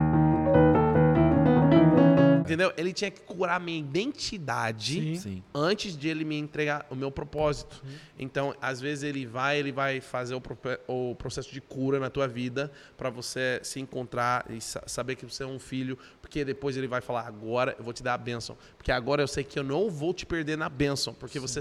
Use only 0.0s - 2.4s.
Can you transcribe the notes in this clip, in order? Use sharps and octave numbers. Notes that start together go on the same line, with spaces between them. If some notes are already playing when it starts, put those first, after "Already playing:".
Already playing: D#2
D#3
D#3
C#5
D#2 B4
D#2 A4
D#2 B4
D#2 E4
D#2 C#4
B3
D#3
C#4
E4
E3 D#4
B3
E3 C#4
C#3 C#4